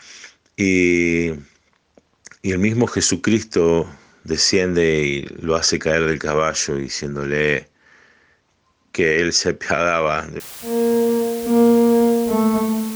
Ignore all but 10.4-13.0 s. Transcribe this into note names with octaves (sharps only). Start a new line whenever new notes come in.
A#3
A#3
A3